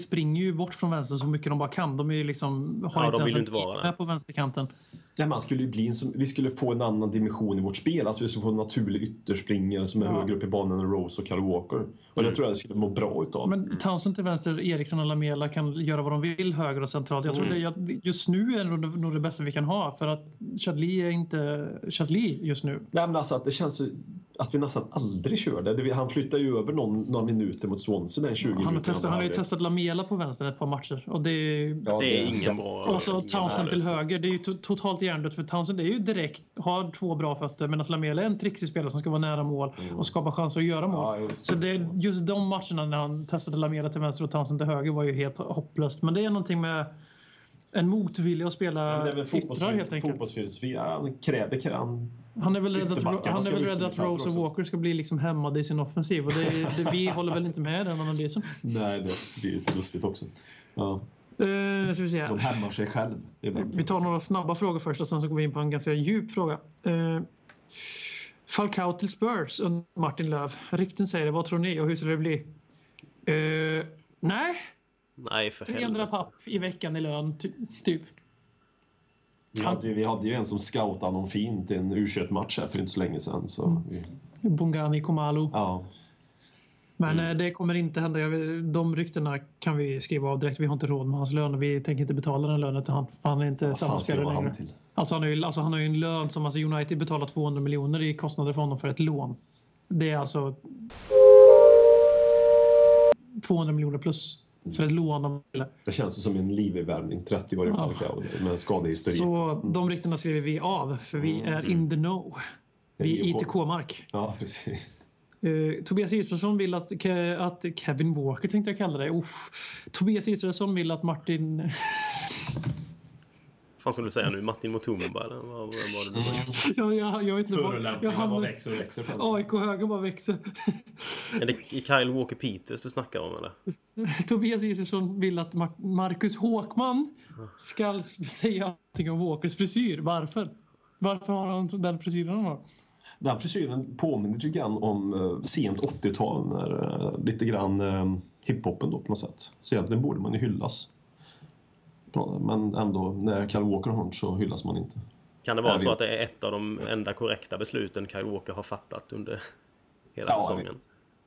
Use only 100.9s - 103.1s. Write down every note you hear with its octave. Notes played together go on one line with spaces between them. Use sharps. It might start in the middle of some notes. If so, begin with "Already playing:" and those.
G#4 C5
A#4 D5
A#4 D5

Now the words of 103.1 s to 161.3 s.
200 miljoner plus för ett lån. Det känns som en livvärmning, 30 år i Falcao med skadehistorik. Så de ryktena skriver vi av för vi är in the know. Vi Mm. Är ITK-mark. Ja, precis. Uh, Tobias Israelsson vill att, Ke- att Kevin Walker tänkte jag kalla det. Uff. Tobias Israelsson vill att Martin... fan skulle du säga nu? Martin Mutumba eller vad, vad var det du sa? jag, jag, vet inte vad... Jag Förolämpningar bara växer och växer. fram. AIK-höger bara växer. Är det Kyle Walker Peters du snackar om eller? Tobias Israelsson vill att Mar- Marcus Håkman ska säga någonting om Walkers frisyr. Varför? Varför har han den frisyren han har? Den frisyren påminner lite grann om uh, sent 80-tal, när, uh, lite grann uh, hiphopen då på något sätt. Så egentligen borde man ju hyllas. Men ändå, när Kyle Walker har så hyllas man inte. Kan det vara så att det är ett av de enda korrekta besluten Kyle Walker har fattat under hela Ja, säsongen?